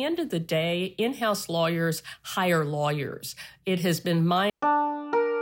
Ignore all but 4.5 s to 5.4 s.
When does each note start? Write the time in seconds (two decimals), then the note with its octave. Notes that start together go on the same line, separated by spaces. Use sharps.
4.62 D4
5.13 A#4